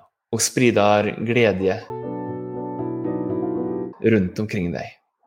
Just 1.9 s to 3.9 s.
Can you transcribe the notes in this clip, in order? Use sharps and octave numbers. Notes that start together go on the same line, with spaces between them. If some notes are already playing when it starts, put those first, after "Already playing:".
Already playing: B2 A4
F#3 B3 D4
B2
F#3 B3 D4
B2 E4
F#3 B3 D4 D#4
B2 E4
F4
F#3 B3 D4 F#4
G4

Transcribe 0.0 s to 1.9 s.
og sprider glede